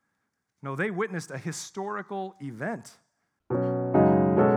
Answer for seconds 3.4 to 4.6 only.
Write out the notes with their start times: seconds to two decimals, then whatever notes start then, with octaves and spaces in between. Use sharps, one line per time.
3.50 B2 F#3 C#4
3.94 F#2 C#3 G#3 D#4 F#4
4.37 B2 G#3 C#4 F#4 A4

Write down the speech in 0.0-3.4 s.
No, they witnessed a historical event